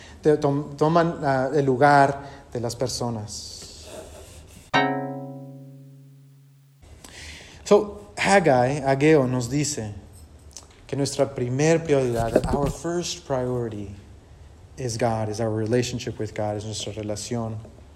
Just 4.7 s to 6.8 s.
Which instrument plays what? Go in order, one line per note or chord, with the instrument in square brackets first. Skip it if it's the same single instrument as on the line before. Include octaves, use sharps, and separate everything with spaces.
[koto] C#3 C4 E4 F#5 G5 A#5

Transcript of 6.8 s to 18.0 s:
So, Haggai, Ageo, nos dice que nuestra primer prioridad, that our first priority is God, is our relationship with God, is nuestra relación